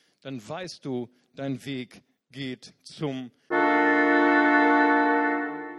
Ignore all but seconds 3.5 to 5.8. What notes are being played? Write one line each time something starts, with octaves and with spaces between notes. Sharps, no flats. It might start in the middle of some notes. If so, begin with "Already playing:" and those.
D#3 A#3 D4 F4 F#4 A4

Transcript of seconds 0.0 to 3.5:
dann weißt du, dein Weg geht zum